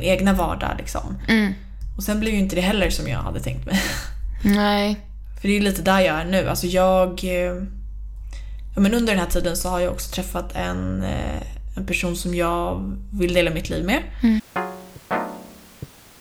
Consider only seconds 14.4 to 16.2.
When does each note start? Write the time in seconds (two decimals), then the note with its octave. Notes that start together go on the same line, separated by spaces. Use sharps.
14.56 F#3 F4 G#4
15.11 F#3 A3 B3 D4 D#4 F4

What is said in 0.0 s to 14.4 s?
egna vardag. Liksom. mm, Och sen blev ju inte det heller som jag hade tänkt mig. nej. För det är lite där jag är nu. Alltså jag... eh, Ja, men under den här tiden så har jag också träffat en, eh, en person som jag vill dela mitt liv med.